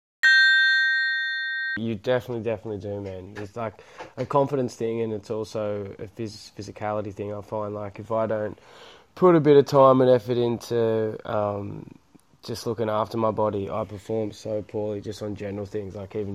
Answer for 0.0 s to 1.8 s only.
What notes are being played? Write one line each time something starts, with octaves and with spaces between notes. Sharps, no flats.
G6 A#6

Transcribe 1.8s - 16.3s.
You definitely, definitely do, man. It's like a confidence thing, and it's also a phys- physicality thing. I find like if I don't put a bit of time and effort into um, just looking after my body, I perform so poorly just on general things like even